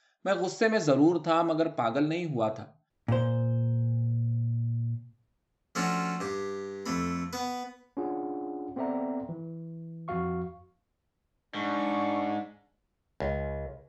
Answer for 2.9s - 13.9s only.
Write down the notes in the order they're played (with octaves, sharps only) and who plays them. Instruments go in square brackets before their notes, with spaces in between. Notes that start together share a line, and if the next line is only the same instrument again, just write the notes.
[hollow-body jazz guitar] A#2 C5
[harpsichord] F3 A3 C#4 D4 F4 F#4
G2 G4
F2 A3 B5
B3 B4
[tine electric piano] C#4 D4 F4 G#4 F#5
B3 C4 A4 D5 E5 A#5
E3
F2 F3 F#4 F5 C#6
[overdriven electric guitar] G#2 [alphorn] D4 [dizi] C#6
[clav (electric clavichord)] C#2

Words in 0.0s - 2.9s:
میں غصے میں ضرور تھا مگر پاگل نہیں ہوا تھا۔